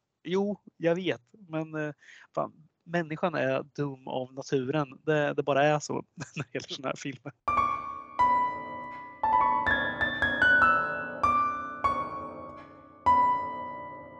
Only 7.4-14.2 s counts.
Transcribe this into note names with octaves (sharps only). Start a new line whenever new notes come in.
D6
C#6
B5
A5
B5
C#6
A6
G#6
A6
G#6
F#6
E6
D6
C#6
B5